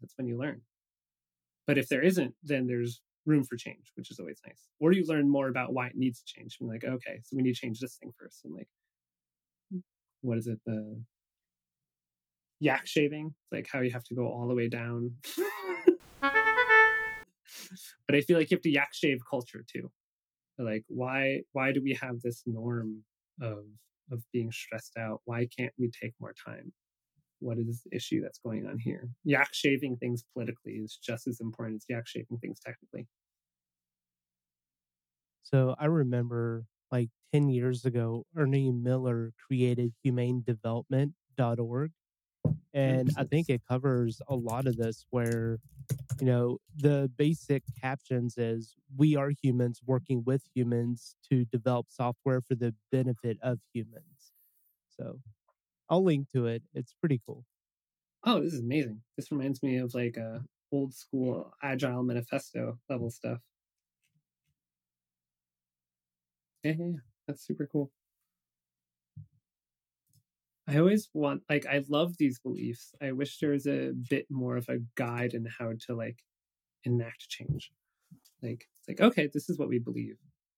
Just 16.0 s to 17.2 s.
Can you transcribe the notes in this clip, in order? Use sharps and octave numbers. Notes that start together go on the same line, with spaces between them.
C#4
A4
A4
B4
A4